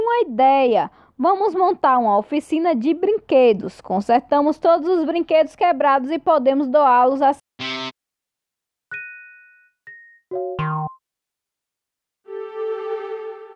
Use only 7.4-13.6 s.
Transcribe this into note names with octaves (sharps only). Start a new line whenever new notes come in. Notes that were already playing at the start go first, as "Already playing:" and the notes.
C3
F#6 A#6 D#7
A#6
F#4 C#5 F5
D#3 C6
G4 A4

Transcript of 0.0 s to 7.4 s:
uma ideia. Vamos montar uma oficina de brinquedos. Consertamos todos os brinquedos quebrados e podemos doá-los às